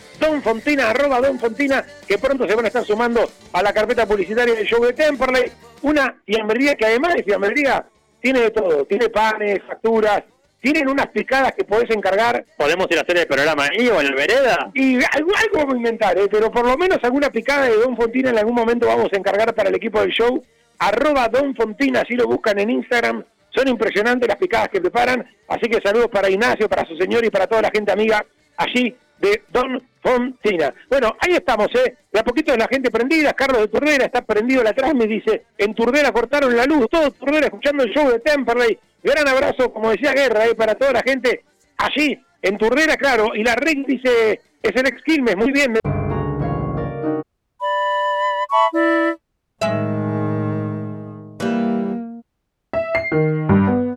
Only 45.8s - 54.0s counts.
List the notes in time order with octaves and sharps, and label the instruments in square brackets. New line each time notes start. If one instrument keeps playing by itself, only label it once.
[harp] G1 C#2 C5 D7
A#3 C#4 F#4 A#5
A1 C#5 F5
A#4 D5
D4 D#4 F#4 G4
[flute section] D5 B5
E5 A5 B5 C#6
E4 D5
[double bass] A2 D#3 [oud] G#3 E5
[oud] E3 G3 [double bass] A#3
[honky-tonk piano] E5
C7
D#3
G2
B3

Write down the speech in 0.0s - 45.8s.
Don Fontina, arroba Don Fontina, que pronto se van a estar sumando a la carpeta publicitaria del show de Temperley. Una fiambrería que además de fiambrería tiene de todo. Tiene panes, facturas, tienen unas picadas que podés encargar. ¿Podemos ir a hacer el programa ahí o en el vereda? Y algo, algo vamos a inventar, ¿eh? pero por lo menos alguna picada de Don Fontina en algún momento vamos a encargar para el equipo del show. Arroba Don Fontina, si lo buscan en Instagram. Son impresionantes las picadas que preparan. Así que saludos para Ignacio, para su señor y para toda la gente amiga allí de Don Fontina. Bueno, ahí estamos, ¿eh? De a poquito la gente prendida, Carlos de Turdera está prendido la atrás, me dice, en Turdera cortaron la luz, todo Turdera escuchando el show de Temperley. Gran abrazo, como decía Guerra, ¿eh? para toda la gente allí, en Turdera, claro, y la ring dice, es el ex Quilmes, muy bien, me